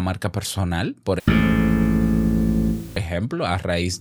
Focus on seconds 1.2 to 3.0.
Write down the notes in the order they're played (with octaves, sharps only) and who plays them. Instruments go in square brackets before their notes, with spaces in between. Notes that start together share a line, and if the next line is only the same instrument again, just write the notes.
[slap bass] A1 F2 G#2